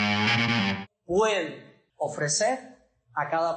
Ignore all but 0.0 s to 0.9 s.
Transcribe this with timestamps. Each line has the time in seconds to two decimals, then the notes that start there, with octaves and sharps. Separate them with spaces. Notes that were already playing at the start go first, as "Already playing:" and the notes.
Already playing: G#2
0.27 A#2
0.38 A#2
0.48 A#2
0.59 G2